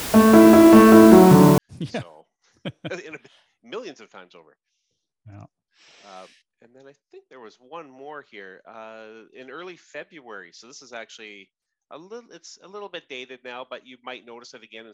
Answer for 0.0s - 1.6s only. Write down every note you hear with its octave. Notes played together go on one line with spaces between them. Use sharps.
A3
E4
E4
A3
E4
F#3
D3